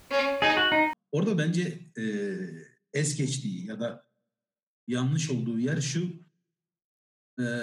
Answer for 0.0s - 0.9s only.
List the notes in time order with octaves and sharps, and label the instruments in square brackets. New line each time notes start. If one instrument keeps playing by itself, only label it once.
[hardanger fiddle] C#4
[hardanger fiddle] D#4 [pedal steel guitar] G#4
[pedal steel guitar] F#4
D#4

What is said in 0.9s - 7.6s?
orada bence e, es geçtiği ya da yanlış olduğu yer şu e,